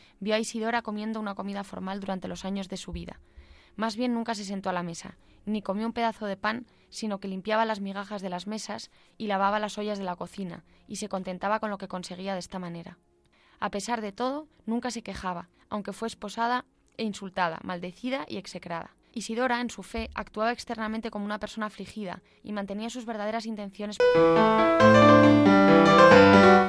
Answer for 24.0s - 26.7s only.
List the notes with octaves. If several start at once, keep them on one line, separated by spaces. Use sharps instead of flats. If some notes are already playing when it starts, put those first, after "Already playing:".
Already playing: B4
E3
A3
E4
A2 C5
D5
D4
C5
D4
G3
E3
E3 D5
C5
G2 B4
G3
F#4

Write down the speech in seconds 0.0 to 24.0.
vio a Isidora comiendo una comida formal durante los años de su vida, más bien nunca se sentó a la mesa, ni comió un pedazo de pan, sino que limpiaba las migajas de las mesas y lavaba las ollas de la cocina, y se contentaba con lo que conseguía de esta manera. A pesar de todo, nunca se quejaba, aunque fue esposada e insultada, maldecida y execrada. Isidora, en su fe, actuaba externamente como una persona afligida y mantenía sus verdaderas intenciones